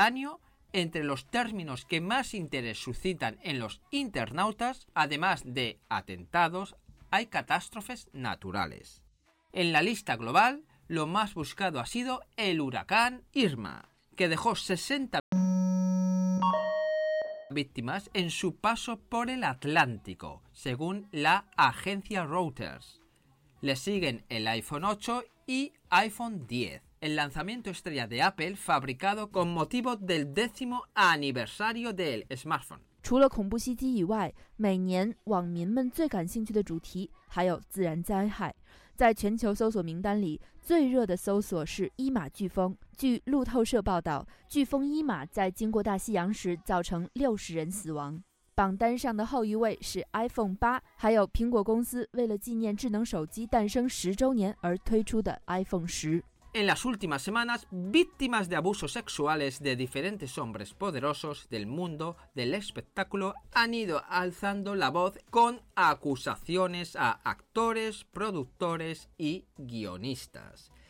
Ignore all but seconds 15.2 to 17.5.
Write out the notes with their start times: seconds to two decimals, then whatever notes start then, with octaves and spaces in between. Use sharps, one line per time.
15.32 F#3
16.42 A#5 C#6
16.53 D#5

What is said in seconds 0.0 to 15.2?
Entre los términos que más interés suscitan en los internautas, además de atentados, hay catástrofes naturales. En la lista global, lo más buscado ha sido el huracán Irma, que dejó 60